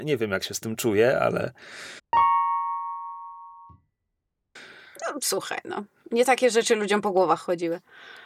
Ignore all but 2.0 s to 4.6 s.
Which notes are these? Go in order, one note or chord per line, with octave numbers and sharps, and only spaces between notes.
A#5 C#6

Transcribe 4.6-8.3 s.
No, słuchaj, no. Nie takie rzeczy ludziom po głowach chodziły.